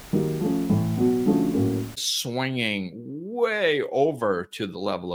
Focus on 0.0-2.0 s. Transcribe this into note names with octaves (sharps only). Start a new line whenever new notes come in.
D#3 F#3 A#3 D#4 G4
F3 A3 C#4
A2 E3 A3
B2 F#3 B3
D3 F3 A3 C#4 F#4
A2 F#3 A#3 C#4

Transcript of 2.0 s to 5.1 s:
swinging way over to the level